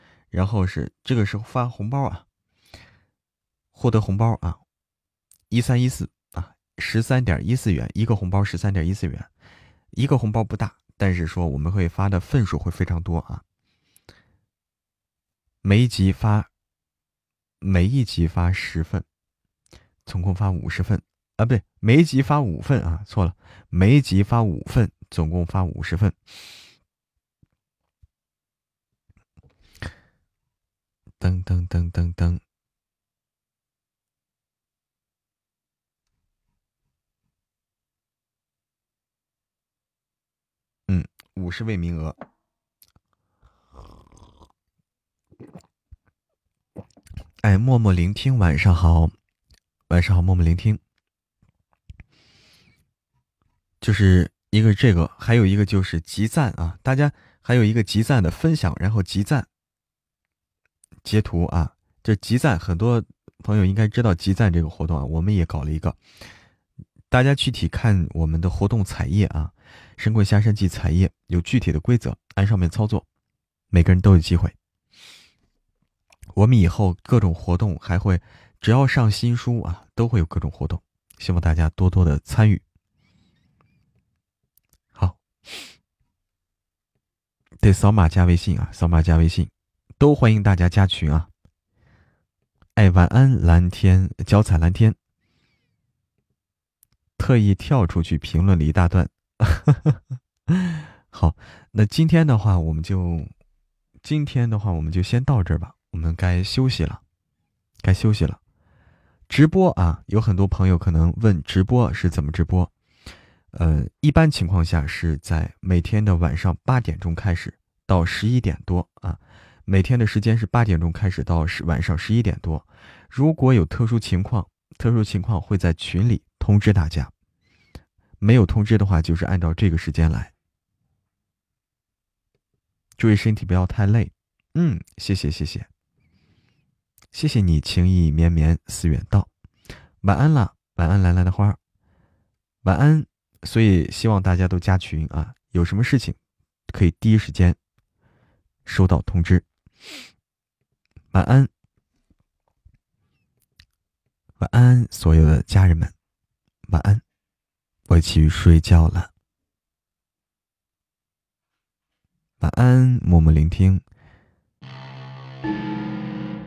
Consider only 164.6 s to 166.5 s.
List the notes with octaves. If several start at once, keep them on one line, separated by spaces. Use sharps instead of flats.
C2
B1 D#3 F3 G#3 D#4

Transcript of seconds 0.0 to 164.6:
然后是这个时候发红包啊，获得红包啊，一三一四啊，十三点一四元一个红包，十三点一四元一个红包不大，但是说我们会发的份数会非常多啊。每一集发，每一集发十份。总共发五十份啊，不对，每一集发五份啊，错了，每一集发五份，总共发五十份。噔噔噔噔噔，嗯，五十位名额。哎，默默聆听，晚上好。晚上好，默默聆听，就是一个这个，还有一个就是集赞啊，大家还有一个集赞的分享，然后集赞截图啊，这集赞很多朋友应该知道集赞这个活动啊，我们也搞了一个，大家具体看我们的活动彩页啊，《神棍下山记》彩页有具体的规则，按上面操作，每个人都有机会。我们以后各种活动还会。只要上新书啊，都会有各种活动，希望大家多多的参与。好，得扫码加微信啊，扫码加微信，都欢迎大家加群啊。哎，晚安蓝天，脚踩蓝天，特意跳出去评论了一大段。好，那今天的话，我们就今天的话，我们就先到这儿吧，我们该休息了，该休息了。直播啊，有很多朋友可能问直播是怎么直播？呃，一般情况下是在每天的晚上八点钟开始到十一点多啊，每天的时间是八点钟开始到十晚上十一点多。如果有特殊情况，特殊情况会在群里通知大家。没有通知的话，就是按照这个时间来。注意身体不要太累。嗯，谢谢谢谢。谢谢你情意绵绵思远道，晚安了，晚安蓝蓝的花，晚安。所以希望大家都加群啊，有什么事情可以第一时间收到通知。晚安，晚安，所有的家人们，晚安，我去睡觉了。晚安，默默聆听。